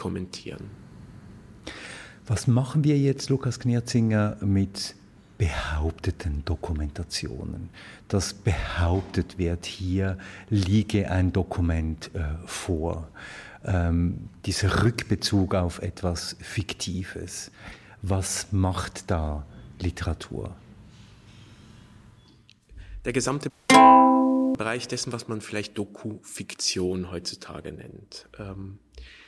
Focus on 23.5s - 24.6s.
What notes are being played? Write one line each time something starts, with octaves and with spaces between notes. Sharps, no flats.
C4 E4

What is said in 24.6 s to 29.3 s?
Bereich dessen, was man vielleicht Doku-Fiktion heutzutage nennt, ähm,